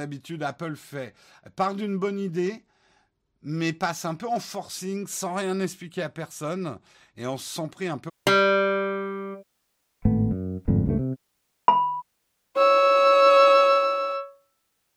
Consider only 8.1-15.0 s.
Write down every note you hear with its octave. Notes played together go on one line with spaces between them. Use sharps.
G3
G#1 A2 A3 B3
F#2
G1 F2 G#2 D3
C#2 G2 A3
C3
B5
C#5 E6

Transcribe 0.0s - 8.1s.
d'habitude, Apple fait part d'une bonne idée, mais passe un peu en forcing, sans rien expliquer à personne, et on se sent pris un peu